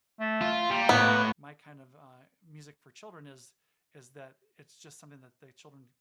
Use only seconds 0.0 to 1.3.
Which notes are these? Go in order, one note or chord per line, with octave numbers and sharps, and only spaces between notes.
A3
F4
G3 A#3
A2 B3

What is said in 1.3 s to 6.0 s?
my kind of uh, music for children is is that it's just something that the children